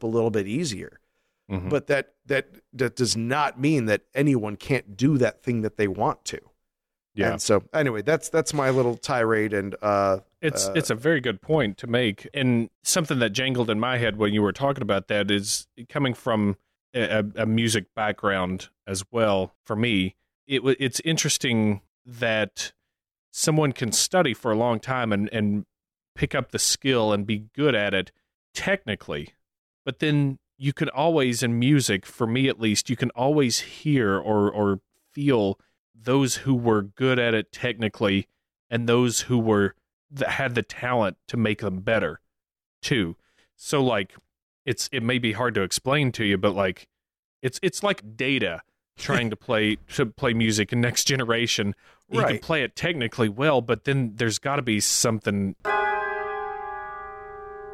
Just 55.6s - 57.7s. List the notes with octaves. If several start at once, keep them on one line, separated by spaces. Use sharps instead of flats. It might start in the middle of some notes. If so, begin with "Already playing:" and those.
G#3 G4 G#5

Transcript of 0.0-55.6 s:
a little bit easier. Mm-hmm. But that that that does not mean that anyone can't do that thing that they want to. Yeah. And so anyway, that's that's my little tirade and uh it's uh, it's a very good point to make, and something that jangled in my head when you were talking about that is coming from a, a music background as well. For me, it it's interesting that someone can study for a long time and and pick up the skill and be good at it technically, but then you can always in music, for me at least, you can always hear or or feel those who were good at it technically and those who were that had the talent to make them better too. So like it's it may be hard to explain to you, but like it's it's like data trying to play to play music in next generation. You right. can play it technically well, but then there's got to be something.